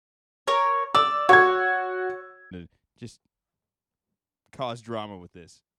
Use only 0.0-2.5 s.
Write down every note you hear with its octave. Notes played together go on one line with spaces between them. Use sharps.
A#4 C#5
D5 E6
F#4 C#5 G#6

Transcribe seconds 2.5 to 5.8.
to just cause drama with this.